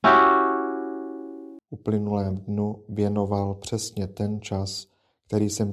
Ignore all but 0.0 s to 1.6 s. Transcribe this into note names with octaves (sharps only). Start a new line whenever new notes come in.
C#4 E4 F#4 G4